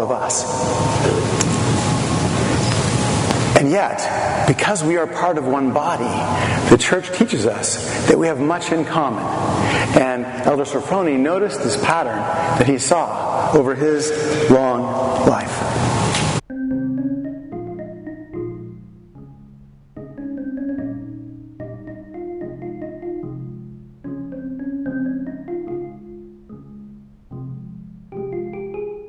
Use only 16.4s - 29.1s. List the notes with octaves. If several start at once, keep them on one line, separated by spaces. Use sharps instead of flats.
C4
C3 D#3 G3 C4
C#4
D#4
A#2 F3 G#3 F4
F4
D#4
D#4
A#2 F3 G#3 F4
C#3 G#3
C#3 G#3 D#4
C#4
C4
C#4
C#4
A#2 G3 D#4
A#2 G3 D#4
D#4
F4
C3 F3 G#3 D#4
F4
D#4
F4
C3 F3 G#3
C#3 F3 G#3 C#4
C4
C#4
C#3 F3 G#3 C4
C#4
D#4
F4
C#3 G#3 F4
C#3 G#3
C3 F3 G#3
C3 F3 G#3 G4
F4
G4
G#4